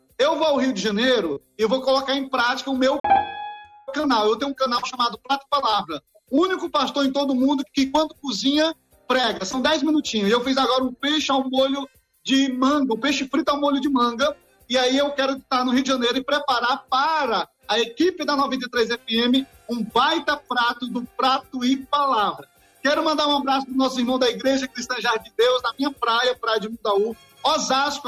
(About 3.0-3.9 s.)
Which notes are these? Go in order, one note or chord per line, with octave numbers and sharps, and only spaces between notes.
G#5
G5
G#5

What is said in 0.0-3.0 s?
eu vou ao Rio de Janeiro e vou colocar em prática o meu